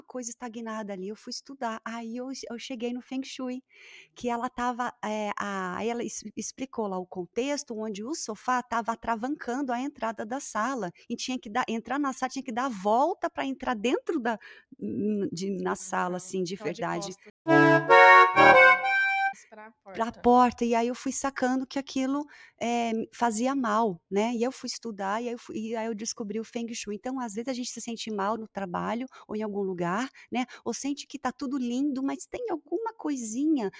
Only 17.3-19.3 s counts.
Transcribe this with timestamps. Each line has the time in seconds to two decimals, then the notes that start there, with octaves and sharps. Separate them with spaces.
17.48 D3 E4
17.90 F#4 A#4 C#5
18.36 A#2 D#3 G3 C#5 G5
18.53 C5 F#5
18.84 G5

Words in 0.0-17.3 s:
coisa estagnada ali. Eu fui estudar, aí eu, eu cheguei no Feng Shui, que ela estava. É, aí ela explicou lá o contexto onde o sofá estava atravancando a entrada da sala, e tinha que dar, entrar na sala, tinha que dar a volta para entrar dentro da, de, na sala, assim, de verdade.